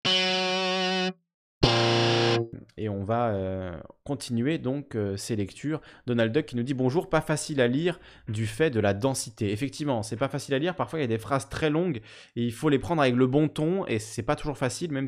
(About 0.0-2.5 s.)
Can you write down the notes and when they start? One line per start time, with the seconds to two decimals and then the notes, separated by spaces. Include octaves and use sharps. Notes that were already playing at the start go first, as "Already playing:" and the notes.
0.06 F#3
1.63 A#2 A#3 C4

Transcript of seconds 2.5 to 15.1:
on va continuer donc ces lectures. Donald Duck qui nous dit bonjour, pas facile à lire du fait de la densité. Effectivement, c'est pas facile à lire. Parfois, il y a des phrases très longues et il faut les prendre avec le bon ton et c'est pas toujours facile, même